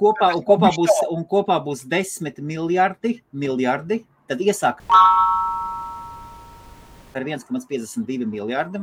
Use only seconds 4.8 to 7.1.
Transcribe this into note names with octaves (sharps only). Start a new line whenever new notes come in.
A#5 C#6 E6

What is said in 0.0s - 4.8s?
kopā, un, kopā būs, un kopā būs 10 miljardi, miljardi. Tad iesāk